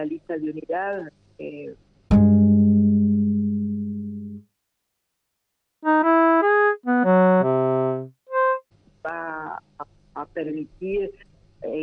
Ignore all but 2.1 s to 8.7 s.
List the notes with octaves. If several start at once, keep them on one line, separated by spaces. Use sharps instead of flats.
G2 G#3
D#4
E4
G#4
B3
F#3
C3
C5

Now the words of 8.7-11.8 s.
va a, permitir eh,